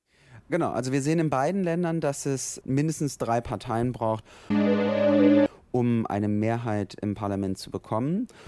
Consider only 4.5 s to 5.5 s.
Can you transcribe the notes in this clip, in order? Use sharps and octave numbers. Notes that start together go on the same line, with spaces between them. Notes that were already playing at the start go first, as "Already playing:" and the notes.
Already playing: G#2 G#3 D4
B4
B4
C#5
D5
C#5
B4
C#5